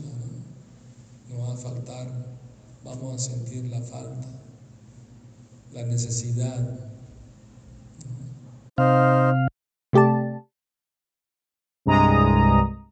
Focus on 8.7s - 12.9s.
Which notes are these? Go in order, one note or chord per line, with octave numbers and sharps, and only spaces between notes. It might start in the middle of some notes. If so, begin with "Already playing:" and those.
C3 D#4 C5 F5
C3 A3 G4 D5 A5
C2 G2 G#3 A#5 D#6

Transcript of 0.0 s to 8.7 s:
¿no? no va a faltar, vamos a sentir la falta, la necesidad.